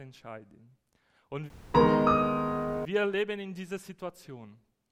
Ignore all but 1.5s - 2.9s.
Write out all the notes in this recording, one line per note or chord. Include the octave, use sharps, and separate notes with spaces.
D#3 G#3 B3 A#5
D#6